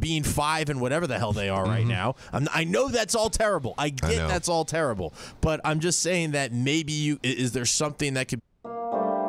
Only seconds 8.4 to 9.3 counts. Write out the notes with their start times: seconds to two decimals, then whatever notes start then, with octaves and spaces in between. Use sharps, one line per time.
8.64 A#3 F5
8.92 G3 A3 D4 C5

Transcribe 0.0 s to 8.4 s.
being five and whatever the hell they are right now. I'm, I know that's all terrible. I get know. that's all terrible, but I'm just saying that maybe you is there something that could